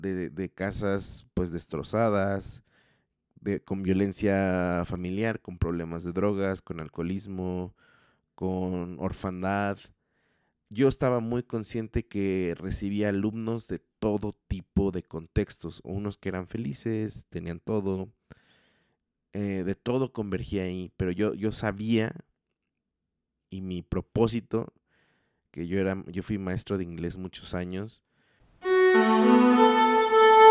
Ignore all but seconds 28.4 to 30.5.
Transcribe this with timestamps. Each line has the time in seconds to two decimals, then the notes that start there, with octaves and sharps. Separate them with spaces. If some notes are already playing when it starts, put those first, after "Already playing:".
28.63 F#4
28.94 A3
29.24 B3
29.54 A4
30.14 A4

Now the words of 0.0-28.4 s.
de, casas pues destrozadas, con violencia familiar, con problemas de drogas, con alcoholismo, con orfandad. Yo estaba muy consciente que recibía alumnos de todo tipo de contextos, unos que eran felices, tenían todo, eh, de todo convergía ahí, pero yo, yo sabía y mi propósito, que yo, era, yo fui maestro de inglés muchos años,